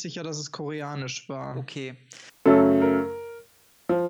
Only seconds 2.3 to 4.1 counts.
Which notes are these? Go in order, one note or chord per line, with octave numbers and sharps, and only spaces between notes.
F#2 C#3 F#3 A3 A4
A#4
F3